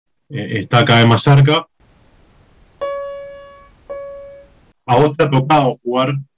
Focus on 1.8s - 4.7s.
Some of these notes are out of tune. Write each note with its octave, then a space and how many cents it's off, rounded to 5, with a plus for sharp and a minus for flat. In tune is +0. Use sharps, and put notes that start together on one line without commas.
C#5 +20
C#5 +15